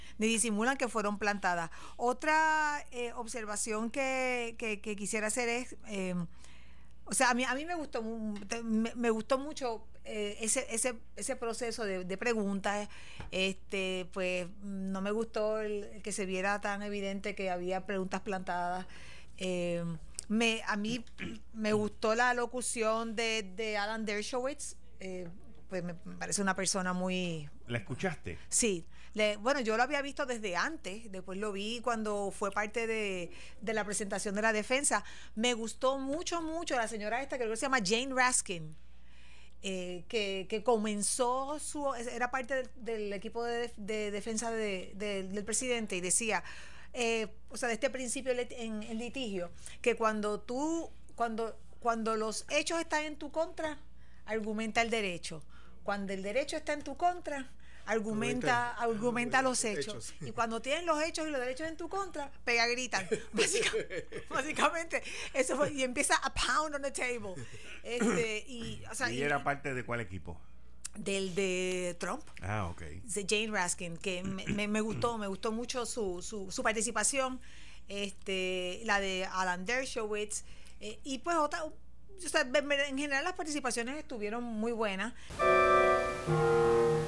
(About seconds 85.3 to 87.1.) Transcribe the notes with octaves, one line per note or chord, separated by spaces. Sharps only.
F#3 B3 C5 D5 E5 D6
A#2 D#3